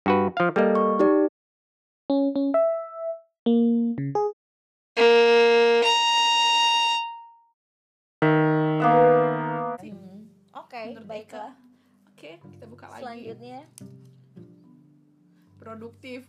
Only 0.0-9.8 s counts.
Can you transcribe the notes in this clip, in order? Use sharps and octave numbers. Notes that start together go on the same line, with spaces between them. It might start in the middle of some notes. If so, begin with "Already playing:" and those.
G2 F#4 B4
F3 F5
G3 A#3 A4 D#5
C#6
D#4 G4 D5
C#4
C#4
E5
A#3
C#3
G#4
A#3
A#5
D#3 E5
A#3 B3 E5